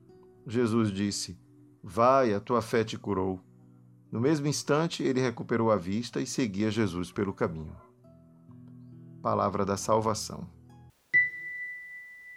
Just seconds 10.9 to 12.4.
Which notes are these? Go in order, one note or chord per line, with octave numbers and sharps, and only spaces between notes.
B6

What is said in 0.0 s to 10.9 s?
Jesus disse: Vai, a tua fé te curou. No mesmo instante, ele recuperou a vista e seguia Jesus pelo caminho. Palavra da salvação.